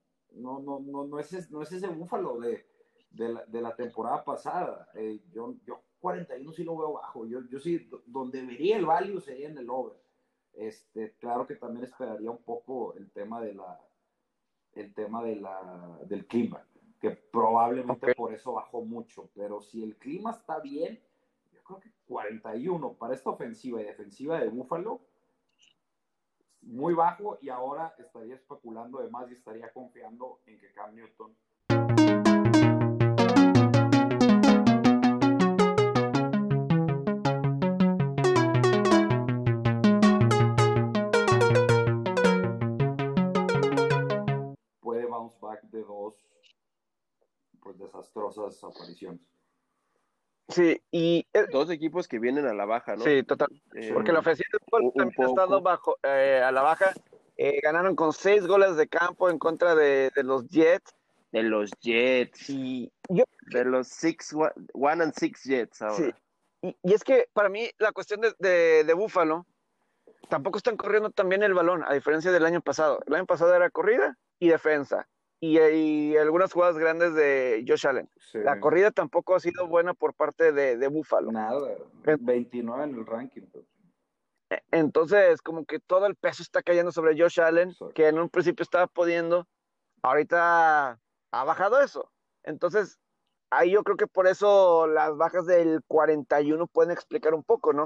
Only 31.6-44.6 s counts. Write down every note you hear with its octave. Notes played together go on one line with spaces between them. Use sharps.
A#2 C#4
A#2
D#4
G#3
G#3 E4
A#2
D#4
A#2
A#2
A#2
F#3 A#3
B3
F#3 C#4
A#2 B3
A#2 C#4
B2 C#4
B2
B3
G#3
C#4
G#3 B3
B2 A#3
B2 B3
B2 B3
B2 C#4
F#3 F#4
F#3 G#4
B2 G#4
B2 B3
C#3 C#4
G#3
C#3
E3
C#3
G#3
C#3 C#4
C#3
F#3
F#3
C#3
C#3
F#4
B2 E4
B2
F#4
G#3
F#4
G#3 E4
B2
B2
A#2
A#2
G#3
G#3 F#4
A#2
G#4
A#2
A#2 G#4
A#2
G#3
G#3 A#4
A#2 F#4
A#4
A#2 B4
A#2 A#4
A#2
F#3
B4
F#3 A#4
A#2
A#2
C#3
C#3
F#3
F#3 G#4
A#4
C#3
G#4
C#3
A#4
C#3 B4
G#3
C#3